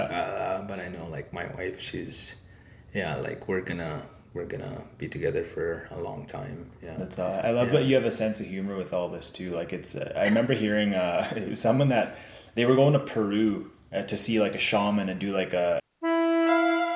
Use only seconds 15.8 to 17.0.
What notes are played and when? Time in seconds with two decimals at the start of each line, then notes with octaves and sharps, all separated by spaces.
16.02 E4
16.46 F5